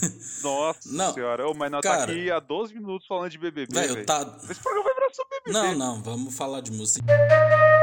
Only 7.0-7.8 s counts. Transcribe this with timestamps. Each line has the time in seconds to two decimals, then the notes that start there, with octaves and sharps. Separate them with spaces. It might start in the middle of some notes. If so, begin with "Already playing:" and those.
Already playing: A#2
7.09 D5
7.30 D#5
7.51 D#5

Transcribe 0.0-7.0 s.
Nossa não, senhora. Oh, mas nós tá cara, tá aqui há 12 minutos falando de BBB. Velho, Esse programa vai virar sobre BBB. Não, não. Vamos falar de música.